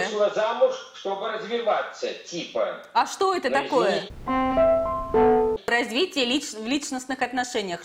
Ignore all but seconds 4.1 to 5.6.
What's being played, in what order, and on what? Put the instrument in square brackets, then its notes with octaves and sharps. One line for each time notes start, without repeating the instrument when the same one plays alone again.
[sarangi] C4 [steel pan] C6
[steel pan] E5
C6
[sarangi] B3 [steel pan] A4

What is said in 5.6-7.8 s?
Развитие лич... в личностных отношениях.